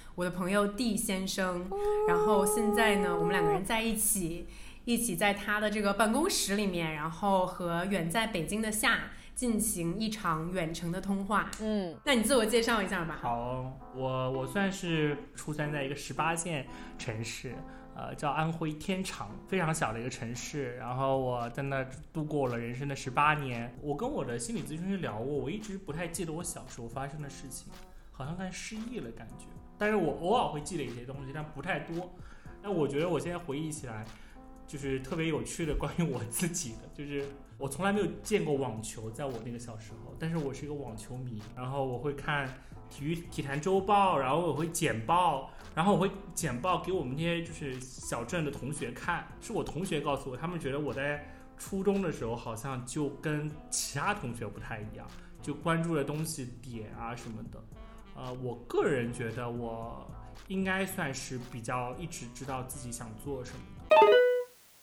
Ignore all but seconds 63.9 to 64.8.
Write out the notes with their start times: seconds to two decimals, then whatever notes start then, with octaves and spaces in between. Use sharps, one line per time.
63.91 D#5
63.96 A5
64.02 G#4
64.07 D#5
64.12 B4